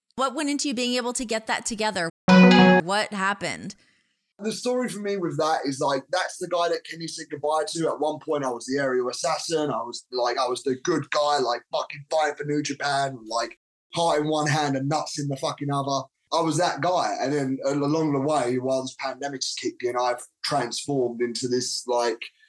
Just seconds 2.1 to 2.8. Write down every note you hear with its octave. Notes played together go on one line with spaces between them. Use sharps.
F#3 B4
B3
G#4
F#3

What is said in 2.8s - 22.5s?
What happened? The story for me with that is like that's the guy that Kenny said goodbye to. At one point, I was the aerial assassin. I was like, I was the good guy, like fucking fighting for New Japan, like heart in one hand and nuts in the fucking other. I was that guy. And then along the way, while this pandemic's kicked in, I've transformed into this like